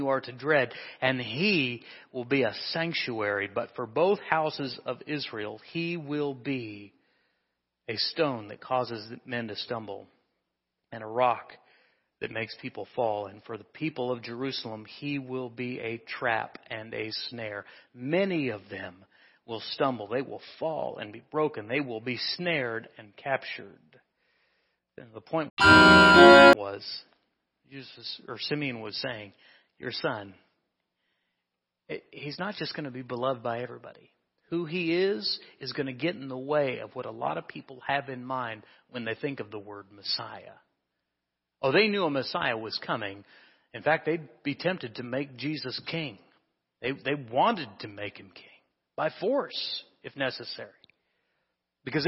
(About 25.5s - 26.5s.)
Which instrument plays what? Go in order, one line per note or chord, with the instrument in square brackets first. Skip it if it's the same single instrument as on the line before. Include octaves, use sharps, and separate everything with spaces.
[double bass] E2 F#3 [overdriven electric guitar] D#4 G4 [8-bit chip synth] B5 F6 G6
[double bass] A3 [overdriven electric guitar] C#4 [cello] F4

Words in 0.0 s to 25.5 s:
you are to dread. And He will be a sanctuary. But for both houses of Israel, He will be a stone that causes men to stumble and a rock that makes people fall. And for the people of Jerusalem, He will be a trap and a snare. Many of them will stumble. They will fall and be broken. They will be snared and captured. And the point